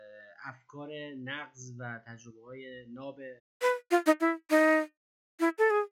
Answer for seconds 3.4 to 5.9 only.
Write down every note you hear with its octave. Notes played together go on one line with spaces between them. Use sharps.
B4
F4
D#4
E4
D#4
E4
A4
G#4